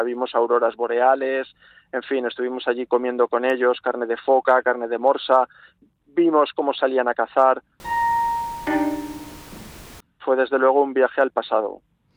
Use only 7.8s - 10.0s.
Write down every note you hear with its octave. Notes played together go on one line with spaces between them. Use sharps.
A#5
D4 D#4 G4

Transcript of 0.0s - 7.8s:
Vimos auroras boreales, en fin, estuvimos allí comiendo con ellos carne de foca, carne de morsa, vimos cómo salían a cazar.